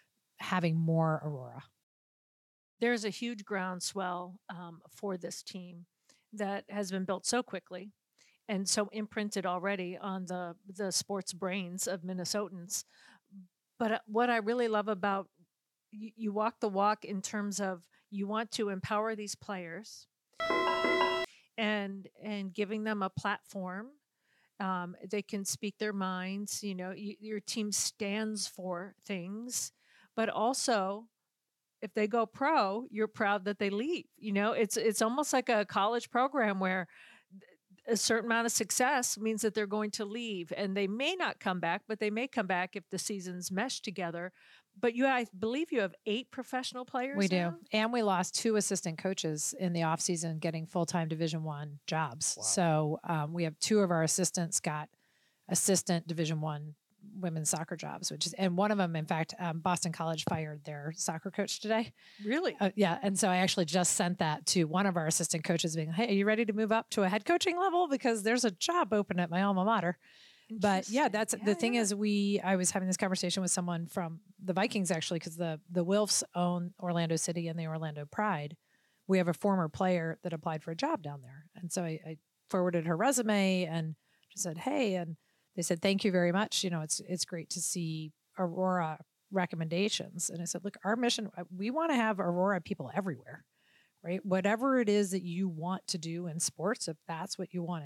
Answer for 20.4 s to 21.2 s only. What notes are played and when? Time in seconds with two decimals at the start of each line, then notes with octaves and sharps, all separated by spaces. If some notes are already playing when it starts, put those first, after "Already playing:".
Already playing: E5
20.50 F#4
20.67 B5
20.84 F#4
21.01 B5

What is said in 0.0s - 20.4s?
having more aurora. There's a huge groundswell um, for this team that has been built so quickly and so imprinted already on the the sports brains of minnesotans. But uh, what i really love about you, you walk the walk in terms of you want to empower these players